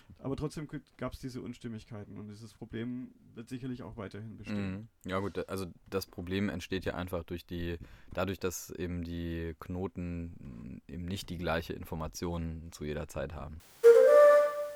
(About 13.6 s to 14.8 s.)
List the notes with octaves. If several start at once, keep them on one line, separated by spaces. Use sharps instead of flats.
A#4
C5
D5